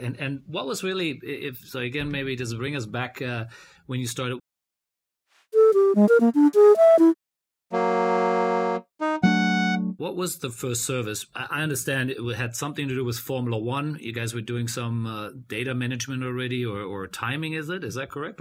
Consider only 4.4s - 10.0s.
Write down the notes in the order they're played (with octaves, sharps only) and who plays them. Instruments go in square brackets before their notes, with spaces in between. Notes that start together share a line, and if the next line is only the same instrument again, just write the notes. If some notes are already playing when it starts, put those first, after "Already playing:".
[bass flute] A4
G4
G#3
A#4
A#3
D4
G#4
E5
E4
[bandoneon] F#3 A#3
D#4
[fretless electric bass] F#3 A3 D4 [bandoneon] F#5